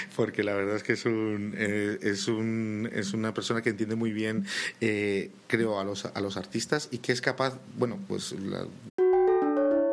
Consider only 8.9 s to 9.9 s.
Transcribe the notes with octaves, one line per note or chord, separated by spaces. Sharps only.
F#4
G5
A4
D4
C#5
E4